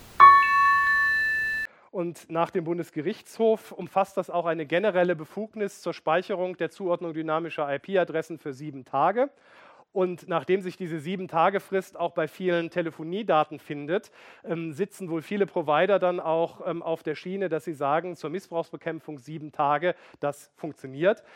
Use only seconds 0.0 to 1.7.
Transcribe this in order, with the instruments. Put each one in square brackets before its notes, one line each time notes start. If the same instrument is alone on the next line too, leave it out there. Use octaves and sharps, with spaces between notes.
[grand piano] C#6 [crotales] A6
[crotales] E7
A6
A6